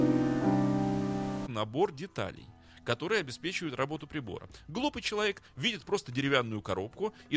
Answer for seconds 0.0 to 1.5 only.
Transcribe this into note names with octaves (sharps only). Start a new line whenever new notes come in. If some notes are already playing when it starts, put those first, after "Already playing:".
Already playing: C3 F3 B3 D4 D#4
C3 G3 D4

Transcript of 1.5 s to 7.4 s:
набор деталей которые обеспечивают работу прибора. Глупый человек видит просто деревянную коробку и